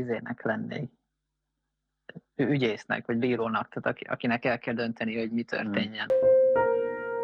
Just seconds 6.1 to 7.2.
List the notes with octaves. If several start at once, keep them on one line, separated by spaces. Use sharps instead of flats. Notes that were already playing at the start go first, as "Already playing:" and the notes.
Already playing: C5
C5
A#4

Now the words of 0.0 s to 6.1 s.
izének lenni. Ügyésznek, vagy bírónak, tehát aki, akinek el kell dönteni, hogy mi történjen,